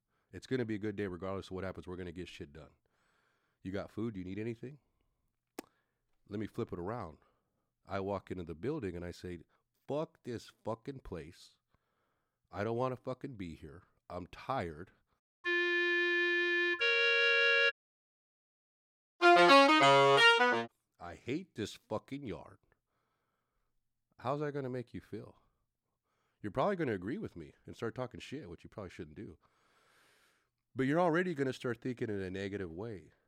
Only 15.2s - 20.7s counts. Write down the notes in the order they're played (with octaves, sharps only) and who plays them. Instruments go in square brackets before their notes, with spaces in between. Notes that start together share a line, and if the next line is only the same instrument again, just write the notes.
[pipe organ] F4
A#4 C#5
[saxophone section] F4
F3
C#4
D#4
C#3
A#4
B3
A#2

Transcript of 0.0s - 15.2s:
It's going to be a good day regardless of what happens. We're going to get shit done. You got food? Do you need anything? Let me flip it around. I walk into the building and I say, fuck this fucking place. I don't want to fucking be here. I'm tired.